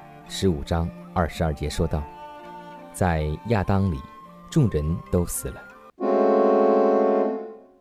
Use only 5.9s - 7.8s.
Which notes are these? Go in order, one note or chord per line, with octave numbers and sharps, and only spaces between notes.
G#3 A3 C4 C#4 F4 F#4